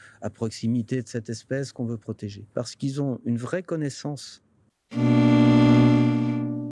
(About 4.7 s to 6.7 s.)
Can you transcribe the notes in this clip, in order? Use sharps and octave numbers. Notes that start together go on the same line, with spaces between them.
B2 A#3 D4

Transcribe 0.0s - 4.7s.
à proximité de cette espèce qu'on veut protéger. Parce qu'ils ont une vraie connaissance